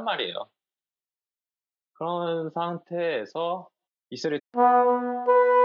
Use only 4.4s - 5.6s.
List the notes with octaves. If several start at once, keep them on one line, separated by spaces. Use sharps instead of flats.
B3
B4